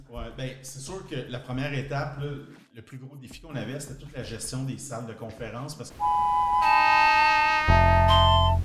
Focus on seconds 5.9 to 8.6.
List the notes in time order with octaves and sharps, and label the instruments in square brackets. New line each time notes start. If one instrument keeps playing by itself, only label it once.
[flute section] G#5 B5
[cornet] D#4 [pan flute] A5
[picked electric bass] F1 [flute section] E5 A5
[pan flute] C6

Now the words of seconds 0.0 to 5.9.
Ouais, ben c'est sûr que la première étape, le plus gros défi qu'on avait, c'était toute la gestion des salles de conférence parce